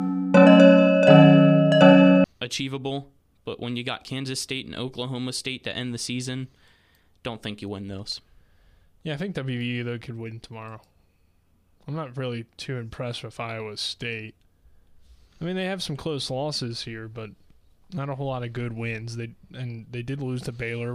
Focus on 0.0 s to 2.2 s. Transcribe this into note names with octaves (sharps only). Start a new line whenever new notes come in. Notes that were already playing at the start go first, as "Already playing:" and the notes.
Already playing: F#3 C#4
F#3 A3 C#4 C#5
D#5
C#5
C#5
D#3 F#3 C#4 D#5
D#5
F#3 C#4 C#5